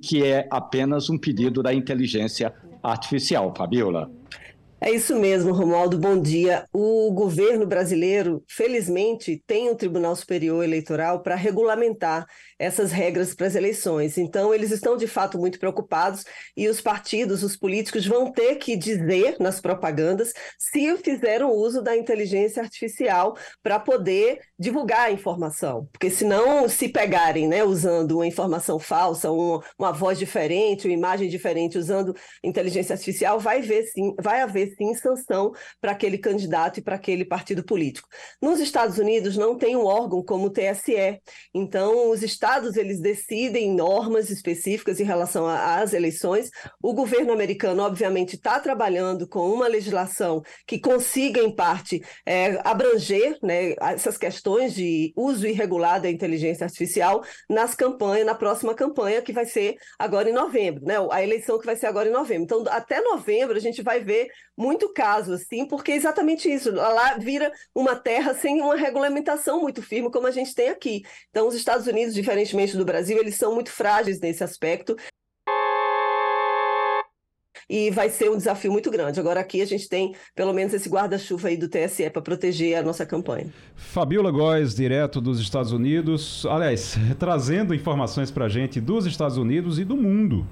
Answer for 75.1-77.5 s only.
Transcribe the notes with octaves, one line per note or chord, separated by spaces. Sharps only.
G#4 C5 C#5 A5